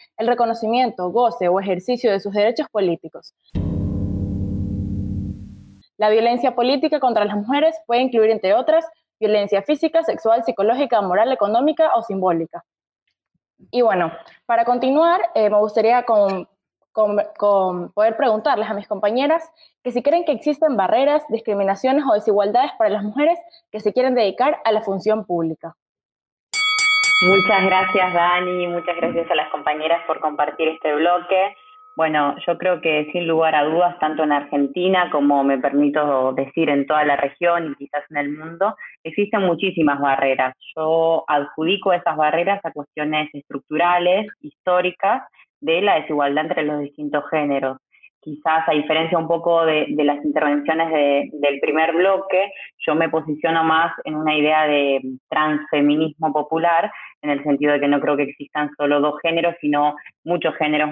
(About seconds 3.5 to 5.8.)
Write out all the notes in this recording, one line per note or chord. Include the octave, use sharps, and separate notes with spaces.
F#1 E2 G2